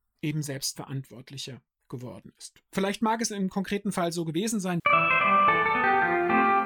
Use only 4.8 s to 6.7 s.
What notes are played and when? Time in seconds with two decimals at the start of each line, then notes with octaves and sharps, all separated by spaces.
4.86 D5
4.93 E3 E5
5.10 C5
5.20 G3 B3 D5
5.47 E3 A4
5.66 A4
5.75 B3
5.84 G4
6.02 F3 F4
6.29 A3 C4 G4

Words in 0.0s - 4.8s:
eben selbstverantwortlicher geworden ist. Vielleicht mag es im konkreten Fall so gewesen sein,